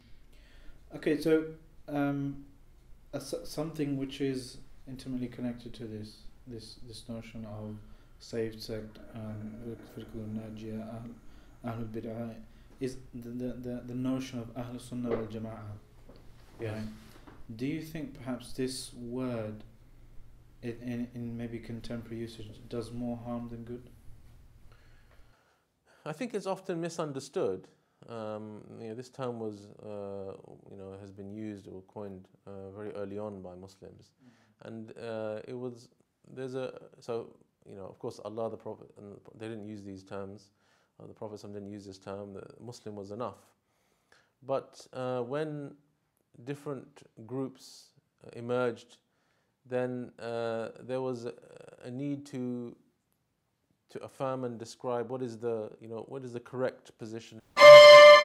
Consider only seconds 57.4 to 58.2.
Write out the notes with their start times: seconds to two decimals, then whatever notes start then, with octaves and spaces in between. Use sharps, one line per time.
57.59 D5 C6